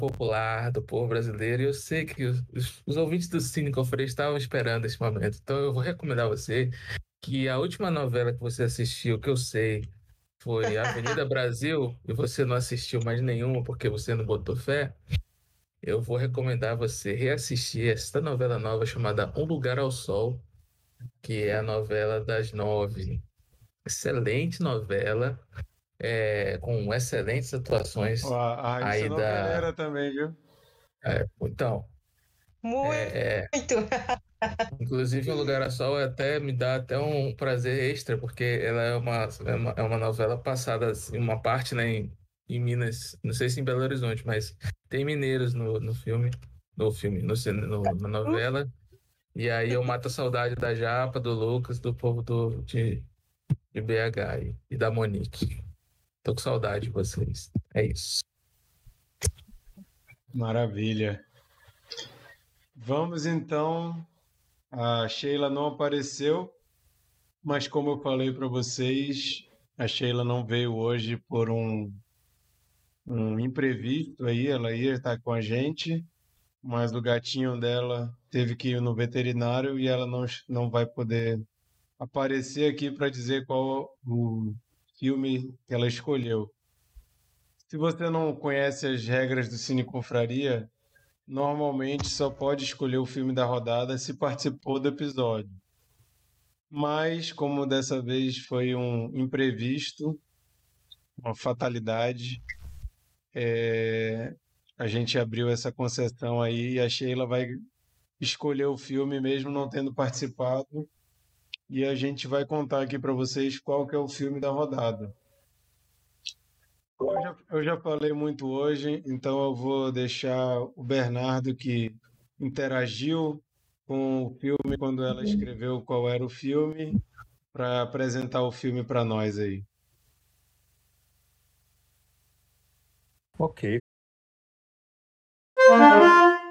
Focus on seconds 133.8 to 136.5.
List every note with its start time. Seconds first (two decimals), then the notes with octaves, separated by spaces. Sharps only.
135.59 C5
135.69 A#3
135.79 D4
135.89 G#3
136.00 F4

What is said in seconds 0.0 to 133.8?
popular do povo brasileiro. E eu sei que os, os, ouvintes do Cine Conferência estavam esperando esse momento. Então, eu vou recomendar a você que a última novela que você assistiu, que eu sei, foi Avenida Brasil e você não assistiu mais nenhuma porque você não botou fé, eu vou recomendar você reassistir esta novela nova chamada Um Lugar ao Sol, que é a novela das nove. Excelente novela, é, com excelentes atuações. A Raíssa aí da... também, viu? É, então. Muito! É, Inclusive, o Lugar a Sol até me dá até um prazer extra, porque ela é uma, é uma, é uma novela passada, assim, uma parte né, em, em, Minas, não sei se em Belo Horizonte, mas tem mineiros no, no filme, no filme, no, no, na novela. E aí eu mato a saudade da Japa, do Lucas, do povo do, de, de BH e, e da Monique. Tô com saudade de vocês. É isso. Maravilha. Vamos então a Sheila não apareceu, mas como eu falei para vocês, a Sheila não veio hoje por um, um imprevisto aí, ela ia estar com a gente, mas o gatinho dela teve que ir no veterinário e ela não, não vai poder aparecer aqui para dizer qual o filme que ela escolheu. Se você não conhece as regras do Cine Confraria, normalmente só pode escolher o filme da rodada se participou do episódio. Mas, como dessa vez foi um imprevisto, uma fatalidade, é, a gente abriu essa concessão aí e a Sheila vai escolher o filme mesmo não tendo participado. E a gente vai contar aqui para vocês qual que é o filme da rodada. Eu já, eu já falei muito hoje, então eu vou deixar o Bernardo que interagiu com o filme quando ela escreveu qual era o filme, para apresentar o filme para nós aí. Ok,